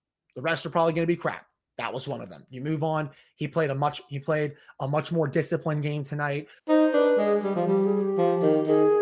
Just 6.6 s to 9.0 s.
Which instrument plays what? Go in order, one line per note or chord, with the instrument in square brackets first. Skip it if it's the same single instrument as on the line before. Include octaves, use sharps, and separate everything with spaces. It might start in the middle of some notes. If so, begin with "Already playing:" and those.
[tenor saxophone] D#4 [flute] C5
[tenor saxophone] D4 [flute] B4
[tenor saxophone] G#3 [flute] G#4
[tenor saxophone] G3
[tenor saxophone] F3 [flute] G4
[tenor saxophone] G3 [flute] G4
[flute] G#4
G4
[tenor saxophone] F3
D#3
[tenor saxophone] D#3 [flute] G#4